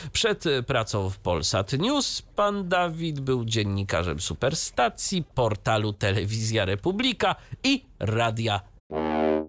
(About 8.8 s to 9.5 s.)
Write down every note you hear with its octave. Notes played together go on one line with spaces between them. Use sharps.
D#2